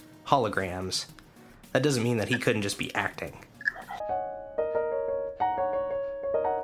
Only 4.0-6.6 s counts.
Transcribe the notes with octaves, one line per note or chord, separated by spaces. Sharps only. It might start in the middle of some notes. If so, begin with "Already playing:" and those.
Already playing: D#5 G#5
C#5 F#5
A#4 D#5
A#4 D#5
C#5
C#5
F#5 A#5
C#5 F#5
C#5
C#5
C#5
A#4 D#5
F#5 A#5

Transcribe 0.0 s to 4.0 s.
holograms. That doesn't mean that he couldn't just be acting.